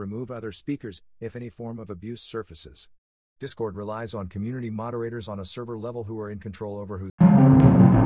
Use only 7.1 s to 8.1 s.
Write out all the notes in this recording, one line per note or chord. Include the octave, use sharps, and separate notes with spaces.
F3 G#3
C#3 C4
C2 A2 D#3
C3 F3 F#3 A#3
A2
G#1 C3 D4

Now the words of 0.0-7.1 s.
remove other speakers if any form of abuse surfaces. Discord relies on community moderators on a server level who are in control over who